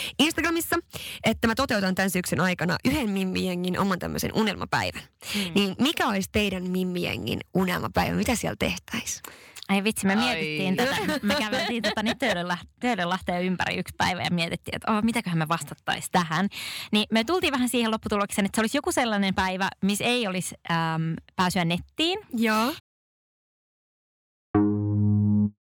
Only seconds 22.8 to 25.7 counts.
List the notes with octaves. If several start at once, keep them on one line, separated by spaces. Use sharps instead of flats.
G#2